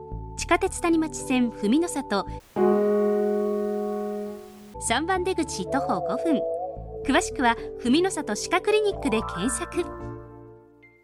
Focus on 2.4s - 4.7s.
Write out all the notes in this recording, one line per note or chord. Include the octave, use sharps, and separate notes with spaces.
G#3 F#4